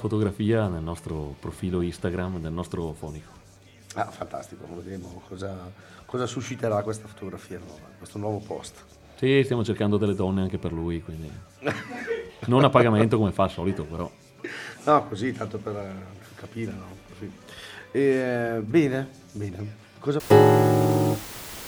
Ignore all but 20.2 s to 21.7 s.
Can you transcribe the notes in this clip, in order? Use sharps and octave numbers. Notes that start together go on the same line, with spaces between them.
A2 D#3 D4 F#4 G#4